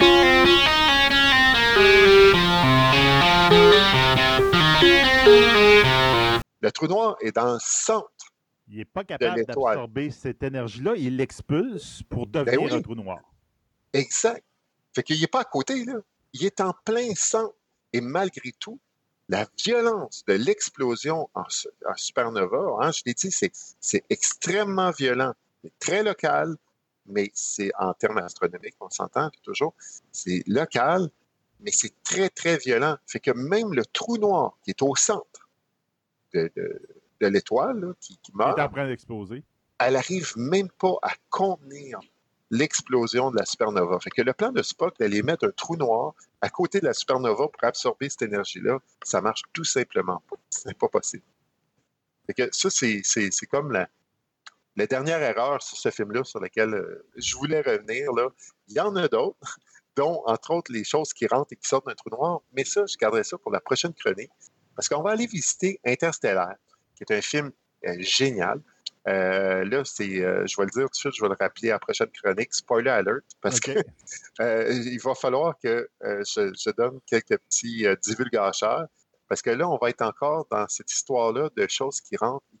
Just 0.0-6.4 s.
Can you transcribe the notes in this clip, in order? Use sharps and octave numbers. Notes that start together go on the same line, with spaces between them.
C#4 F4
C4
C#4
D#4
C#4
C#4
C4
A#3
G#3 G4
G3
F3
C3
C#3
F3
F3 G#4
G3
C3
C3
G4
F3
D#3
D#4
C#4 F4
C4
A#3 G#4
G#3
C3
A#2